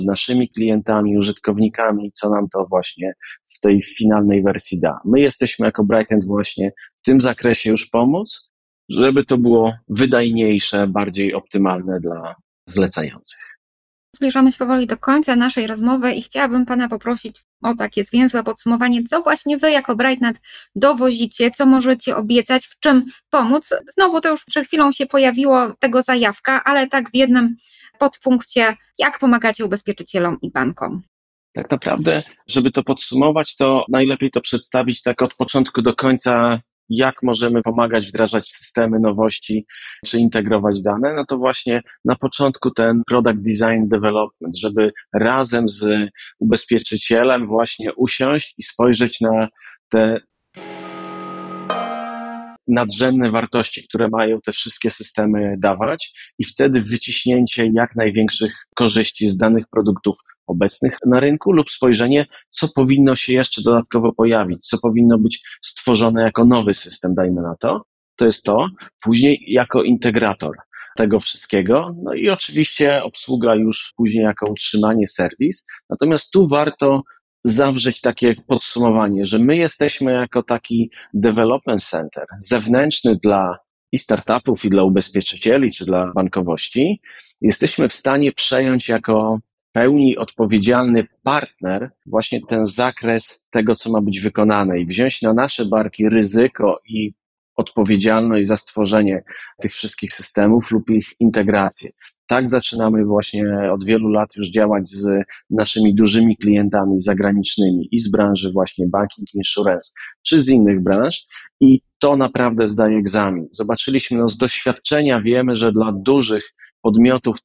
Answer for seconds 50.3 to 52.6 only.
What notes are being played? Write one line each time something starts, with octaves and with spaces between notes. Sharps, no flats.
F#3 E4 G#4
D#6
A#3 D#5 F5 G5 E6